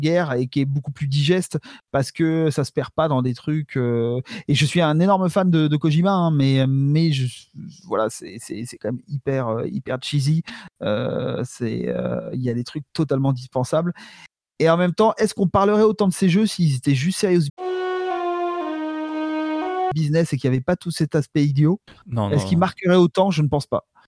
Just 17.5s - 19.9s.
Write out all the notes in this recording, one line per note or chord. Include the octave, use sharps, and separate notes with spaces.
F#4
F4
D#4
D#4
F#4